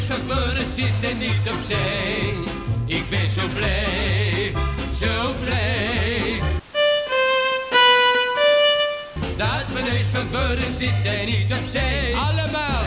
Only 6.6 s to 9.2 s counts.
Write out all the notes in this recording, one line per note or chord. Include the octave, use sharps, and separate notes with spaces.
D5
C5
B4
D5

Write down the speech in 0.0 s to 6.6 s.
van voren zit en niet opzij. Ik ben zo blij, zo blij.